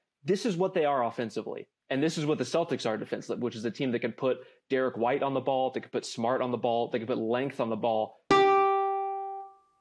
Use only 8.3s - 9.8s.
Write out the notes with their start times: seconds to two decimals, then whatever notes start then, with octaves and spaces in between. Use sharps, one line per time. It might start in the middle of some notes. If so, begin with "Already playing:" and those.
8.31 G4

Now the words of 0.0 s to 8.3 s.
This is what they are offensively. And this is what the Celtics are defensively, which is a team that can put Derrick White on the ball, that can put Smart on the ball, that can put length on the ball,